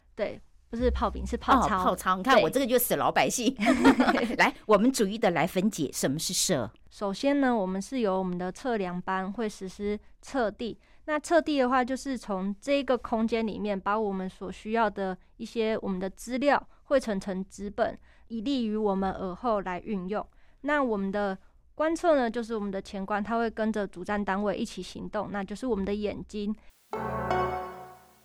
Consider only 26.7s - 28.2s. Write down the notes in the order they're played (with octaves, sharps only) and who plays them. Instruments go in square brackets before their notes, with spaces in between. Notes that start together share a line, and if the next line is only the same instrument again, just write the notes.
[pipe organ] D2 C3 F#3 A3 [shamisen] A4
[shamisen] F#4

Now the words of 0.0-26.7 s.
对。不是炮兵，是炮操。你看我这个就死老百姓。来，我们逐一的来分解什么是射。首先呢，我们是由我们的测量班会实施测地。那测地的话，就是从这个空间里面把我们所需要的一些我们的资料汇成成纸本，以利于我们耳后来运用。那我们的观测呢，就是我们的前观，它会跟着主战单位一起行动，那就是我们的眼睛。